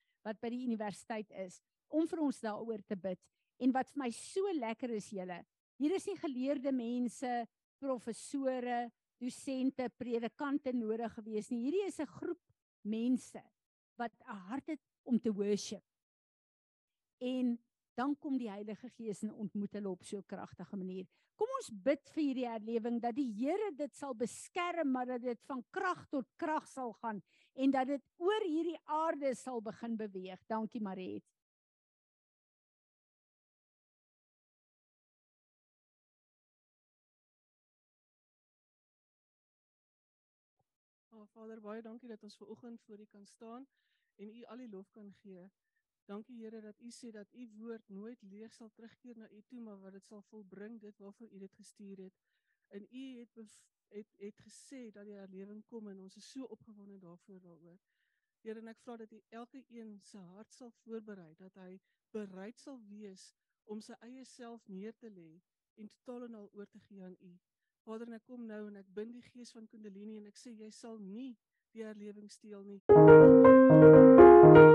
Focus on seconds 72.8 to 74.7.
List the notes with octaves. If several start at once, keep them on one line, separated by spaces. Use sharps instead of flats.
G#4
D#3
A#4
C4
A#4
C4 C5
D#3
A#4
C4
F4 G#4
D#3
A#4